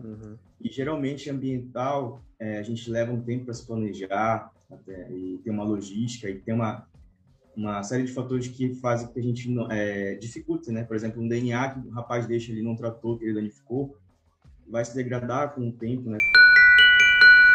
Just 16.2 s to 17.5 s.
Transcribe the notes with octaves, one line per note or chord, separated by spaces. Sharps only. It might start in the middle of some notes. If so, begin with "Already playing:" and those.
Already playing: D7
F#6
B6
F#7
D7
F#6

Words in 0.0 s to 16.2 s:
Uhum. E geralmente ambiental, é, a gente leva um tempo para se planejar, até, e tem uma logística, e tem uma, uma série de fatores que fazem que a gente é, dificulte, né? Por exemplo, um DNA que o rapaz deixa ali não tratou, que ele danificou, vai se degradar com o tempo, né?